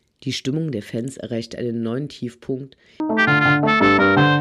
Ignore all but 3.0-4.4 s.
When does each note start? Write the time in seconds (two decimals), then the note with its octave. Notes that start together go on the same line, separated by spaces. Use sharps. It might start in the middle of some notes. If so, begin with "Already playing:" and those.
Already playing: D#4
3.09 A3
3.18 G4
3.27 D3 F4
3.40 F4
3.45 D3
3.63 A3 A4
3.81 G2 A4
3.98 G2 A#4
4.17 D3 C5